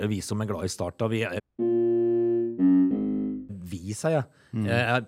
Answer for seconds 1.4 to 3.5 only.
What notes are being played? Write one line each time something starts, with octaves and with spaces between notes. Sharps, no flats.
A#2
F#2
G#1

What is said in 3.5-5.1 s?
vi sier jeg. Mm. Jeg.